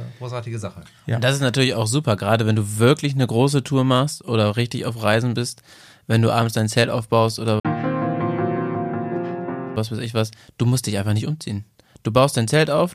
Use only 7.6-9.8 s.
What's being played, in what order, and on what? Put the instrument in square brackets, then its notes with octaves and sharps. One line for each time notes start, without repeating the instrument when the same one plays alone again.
[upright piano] A#2 [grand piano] D#3
[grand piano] D#3 [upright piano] C4
[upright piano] A#2 [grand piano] E3
[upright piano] A#2 [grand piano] F3
[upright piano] A#2 [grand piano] F#3
[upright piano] C4
A#2
A#2
[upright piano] C3 [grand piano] F3
[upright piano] F#3
C3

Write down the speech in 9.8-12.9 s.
was weiß ich was, du musst dich einfach nicht umziehen. Du baust dein Zelt auf,